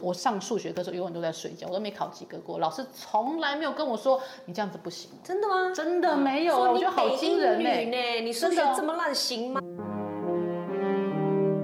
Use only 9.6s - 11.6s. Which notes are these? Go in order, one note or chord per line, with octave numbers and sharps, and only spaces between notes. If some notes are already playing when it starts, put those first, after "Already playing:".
Already playing: F3
G#2 G#3
F3 G#3
G3 C#4
D#3 G3